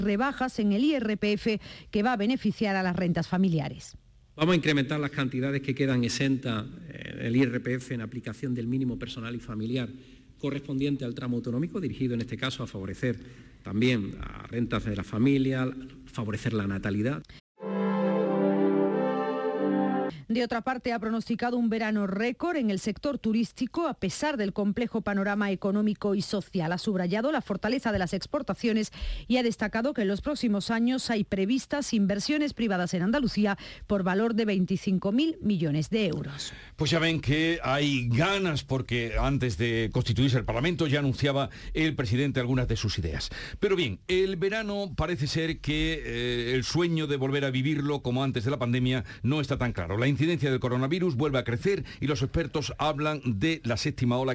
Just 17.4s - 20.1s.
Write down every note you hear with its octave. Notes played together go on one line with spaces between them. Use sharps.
E3 G3 E4 A4 C5
E3 G3 D4 G4
C4 A4 D5
D3 G3 C4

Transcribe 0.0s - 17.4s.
rebajas en el IRPF que va a beneficiar a las rentas familiares. Vamos a incrementar las cantidades que quedan exentas en eh, el IRPF en aplicación del mínimo personal y familiar correspondiente al tramo autonómico, dirigido en este caso a favorecer también a rentas de la familia, favorecer la natalidad.